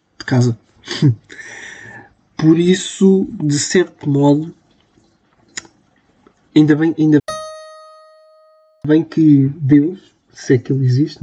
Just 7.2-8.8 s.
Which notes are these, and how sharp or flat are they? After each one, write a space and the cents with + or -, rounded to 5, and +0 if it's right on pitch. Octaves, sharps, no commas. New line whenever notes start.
D#5 +10